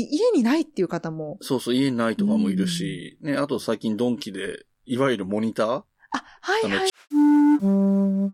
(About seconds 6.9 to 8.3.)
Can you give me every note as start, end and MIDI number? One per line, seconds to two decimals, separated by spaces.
7.12 7.55 62
7.61 8.26 55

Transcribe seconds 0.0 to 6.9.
い家にないっていう方も。そうそう、家にないとかもいるし、ね、あと最近ドンキで、いわゆるモニター？あ、はいあの、はいはいはいはい。